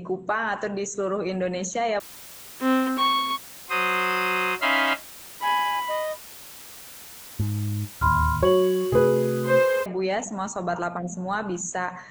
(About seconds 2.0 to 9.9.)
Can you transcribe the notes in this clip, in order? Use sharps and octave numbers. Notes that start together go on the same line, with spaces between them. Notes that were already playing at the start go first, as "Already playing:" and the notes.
C4
C#6
F#3 C5 D#6
C#4 D#4 E5 F5 B5 C6
G#5 B5
D#5
G#2
D1 D#2 B5 C6 F6
F#3 F#4 C#5 F#7
C3 A3 G#4 B4
C5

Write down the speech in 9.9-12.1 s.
Bu ya, semua sobat lapan semua bisa